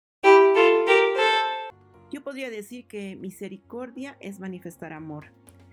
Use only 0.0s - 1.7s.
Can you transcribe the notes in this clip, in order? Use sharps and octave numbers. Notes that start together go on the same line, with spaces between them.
E4 G4
F4 A4
G4 A#4
A4 C5